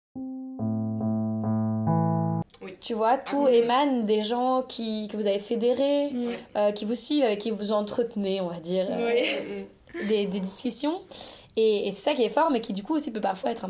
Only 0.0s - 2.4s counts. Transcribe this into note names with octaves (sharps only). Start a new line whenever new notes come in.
C4
A2
A2
A2
E3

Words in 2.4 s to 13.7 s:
Oui. Tu vois, tout ah, émane des gens qui, que vous avez fédérés, euh, qui vous suivent, avec qui vous entretenez, on va dire, des, des, discussions. Et, c'est ça qui est fort, mais qui du coup aussi peut parfois être un